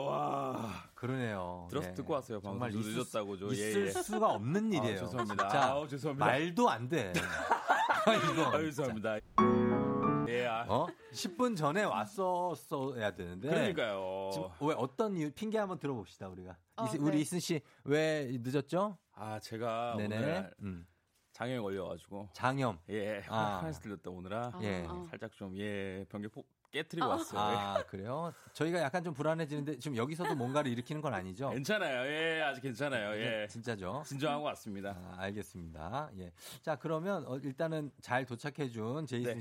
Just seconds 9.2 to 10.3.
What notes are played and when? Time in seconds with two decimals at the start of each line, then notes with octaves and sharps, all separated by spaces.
9.38 A2 F#3 B3 C#6
9.71 C#3 G#3 B3
10.02 D3 A3 D6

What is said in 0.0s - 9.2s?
와. 그러네요. 들어서 예. 듣고 왔어요. 정말 좀 있을 늦었다고. 저. 있을 예, 예. 수가 없는 아, 일이에요. 죄송합니다. 진짜 아우, 죄송합니다. 말도 안 돼. 이거. 아유, 죄송합니다.